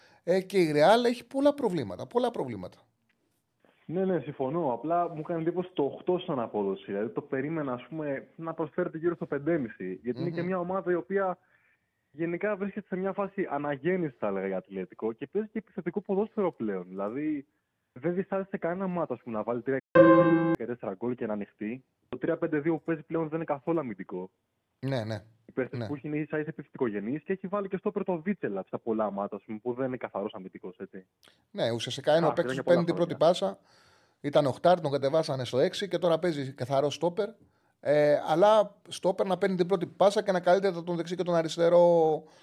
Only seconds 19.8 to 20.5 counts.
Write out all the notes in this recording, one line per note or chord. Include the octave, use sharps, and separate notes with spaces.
E3 C5
E3